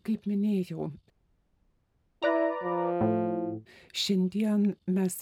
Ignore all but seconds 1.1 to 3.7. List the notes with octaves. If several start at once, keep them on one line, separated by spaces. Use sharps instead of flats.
E4 B4 D5 A#5
F3
A2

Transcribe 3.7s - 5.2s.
šiandien mes